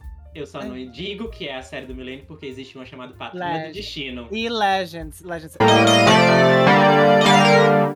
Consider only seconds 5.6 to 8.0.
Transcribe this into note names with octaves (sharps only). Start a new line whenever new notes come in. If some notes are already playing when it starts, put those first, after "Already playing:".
Already playing: A2 G3 A#3
D#5
D#5
C3 F3 A3 D5
D3 G3 A#3
D#5
D3 G3 A#3 F5
A#4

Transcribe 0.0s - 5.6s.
Eu só É. não digo que é a série do milênio porque existe uma chamada Patrulha Legend. do Destino. E Legends, Legends.